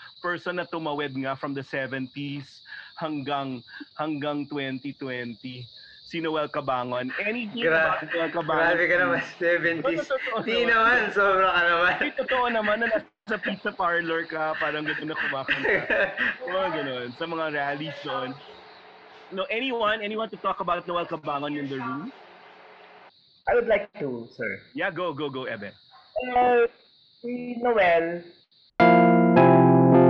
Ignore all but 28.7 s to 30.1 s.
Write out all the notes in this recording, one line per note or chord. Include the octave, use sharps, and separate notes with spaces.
F3 A#3 E4 F5
C3 F3 C4 E4 G#5
C3 F3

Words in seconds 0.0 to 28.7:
person na tumawid nga from the 70s hanggang hanggang 2020. Si Noel Cabangon. Anything Gra- about Noel Cabangon? Grabe ka naman, 70s. Totoo Di naman. naman, sobra ka naman. Ay, totoo naman na nasa pizza parlor ka, parang gano'n na kumakanta. Mga gano'n, sa mga rallies doon. No, anyone, anyone to talk about Noel Cabangon in the room? I would like to, sir. Yeah, go, go, go, Ebe. Uh, si Noel,